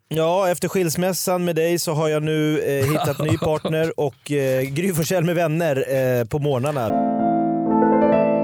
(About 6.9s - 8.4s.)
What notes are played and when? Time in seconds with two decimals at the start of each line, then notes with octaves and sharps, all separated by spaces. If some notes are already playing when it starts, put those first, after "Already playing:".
Already playing: E3 A3 C4 E4 D5 E5 F5
7.19 E3 F5
7.66 A3 C4 E4 A4
7.82 B4
7.92 C5
8.01 D5
8.12 E3 E5